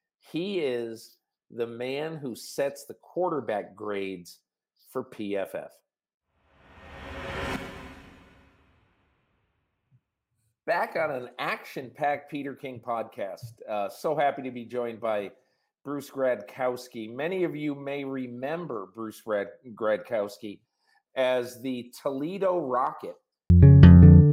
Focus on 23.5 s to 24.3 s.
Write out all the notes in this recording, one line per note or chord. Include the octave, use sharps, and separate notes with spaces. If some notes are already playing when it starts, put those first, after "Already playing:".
Already playing: F2
C#3
F2
D3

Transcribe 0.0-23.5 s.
He is the man who sets the quarterback grades for PFF. back on an action packed Peter King podcast. Uh, so happy to be joined by Bruce Gradkowski. Many of you may remember Bruce Gradkowski as the Toledo Rocket,